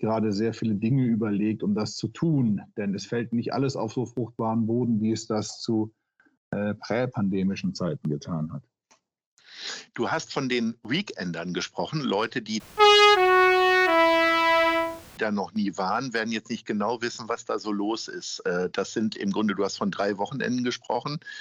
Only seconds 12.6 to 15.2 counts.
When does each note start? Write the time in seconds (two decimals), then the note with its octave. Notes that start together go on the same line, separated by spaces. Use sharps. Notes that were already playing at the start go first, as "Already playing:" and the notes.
12.80 G#4
13.16 F#4
13.88 E4